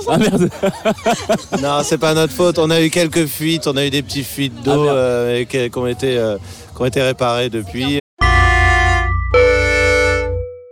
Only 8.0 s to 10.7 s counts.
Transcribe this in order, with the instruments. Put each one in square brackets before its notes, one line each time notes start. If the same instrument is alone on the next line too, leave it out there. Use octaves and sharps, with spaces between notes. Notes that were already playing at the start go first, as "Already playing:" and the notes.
[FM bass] A#1 [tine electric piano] F2 [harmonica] F4 F#4 [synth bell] D6 B6
[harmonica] D4 A4 [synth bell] B4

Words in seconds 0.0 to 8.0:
Ah merde Non, c'est pas notre faute. On a eu quelques fuites, on a eu des petites fuites d'eau euh, qui, qui ont été, euh, qui ont été réparées depuis.